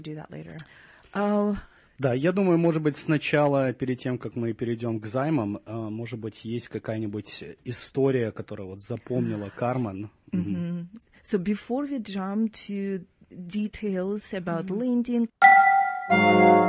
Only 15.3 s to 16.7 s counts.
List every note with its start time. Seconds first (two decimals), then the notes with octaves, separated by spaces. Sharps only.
15.42 F#5 G5 F6 B6
16.10 G#2 F#3 F5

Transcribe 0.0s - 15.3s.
do that later? А, Да, я думаю, может быть, сначала, перед тем, как мы перейдем к займам, э, может быть, есть какая-нибудь история, которая вот запомнила Кармен. Мгм. So before we jump to details about lending